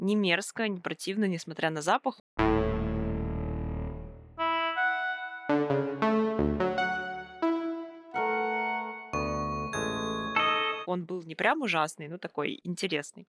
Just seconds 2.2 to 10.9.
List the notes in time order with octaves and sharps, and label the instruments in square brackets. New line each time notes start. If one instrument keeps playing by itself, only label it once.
[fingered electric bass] D#1 [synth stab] A2
[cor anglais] E4
F#5
[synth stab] D3
C#3
A3
D2
F#3
F#5
E4
[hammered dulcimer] A3 A#4 B4 [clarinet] F#5
[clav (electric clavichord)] D2 B3 [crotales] C#6
[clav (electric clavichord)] A1 G#3 A3 [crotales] G#6
[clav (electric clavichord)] D#4 [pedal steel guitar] A4 D#5